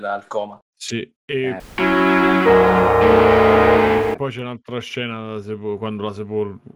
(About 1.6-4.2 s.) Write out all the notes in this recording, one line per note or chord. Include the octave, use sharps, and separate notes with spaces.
F#3 C#4 E4
D2 G#2 A#4 D#5
D#3 A3